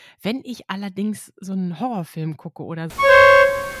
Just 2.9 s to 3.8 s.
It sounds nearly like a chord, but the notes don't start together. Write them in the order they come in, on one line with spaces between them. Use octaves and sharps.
C#6 C#5 C5